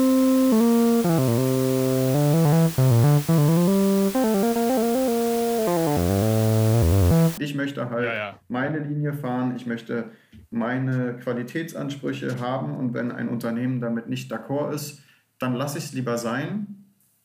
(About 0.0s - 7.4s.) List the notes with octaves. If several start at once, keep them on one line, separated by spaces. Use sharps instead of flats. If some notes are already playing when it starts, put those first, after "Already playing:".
Already playing: C4
A3
A#3
F3
E3
C3
A#2
C3
D3
E3
D3
E3
C3
A#2
D3
E3
D3
E3
F3
G3
C4
A3
G3
A#3
A#3
C4
A3
A#3
C4
A#3
A3
F3
E3
D3
F2
G2
A2
A#2
E2
G2
F2
E3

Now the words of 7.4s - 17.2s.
Ich möchte halt ja, ja. meine Linie fahren, ich möchte meine Qualitätsansprüche haben und wenn ein Unternehmen damit nicht d'accord ist, dann lasse ich es lieber sein